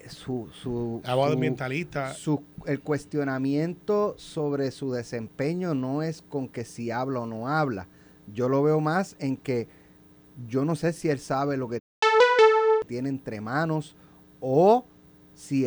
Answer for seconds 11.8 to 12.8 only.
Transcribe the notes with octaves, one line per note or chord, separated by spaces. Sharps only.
A4
B4
A4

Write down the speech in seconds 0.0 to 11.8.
su, su, Abogado su- ambientalista. su- el cuestionamiento sobre su desempeño no es con que si habla o no habla. Yo lo veo más en que yo no sé si él sabe lo que